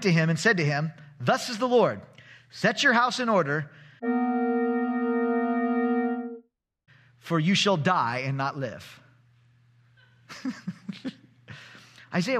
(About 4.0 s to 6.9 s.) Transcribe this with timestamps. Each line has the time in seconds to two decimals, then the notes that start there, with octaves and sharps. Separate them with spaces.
4.03 A#3 B3 A#4